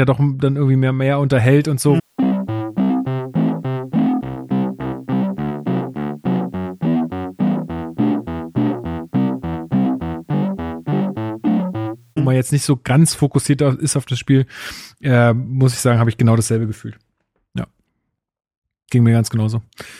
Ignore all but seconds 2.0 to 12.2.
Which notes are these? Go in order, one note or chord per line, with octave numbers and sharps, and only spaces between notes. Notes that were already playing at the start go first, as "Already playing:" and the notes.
G3 C4
A2
G3 C4
C3
E3 A3 C4
C3
E3 A3 C4
C2
C3 G3
C2
C3 G3
D2
C3 F#3
D2
C3 F#3
F#2
E3 G3 B3
F#2
E3 G3 B3
E2
B2 A3 D4
E2
B2 A3 D4
E2
C3 G3 C4
E2
C3 G3 C4
E2
D3 G3
E2
D3 G3
A2
F#3 A3 D4
A2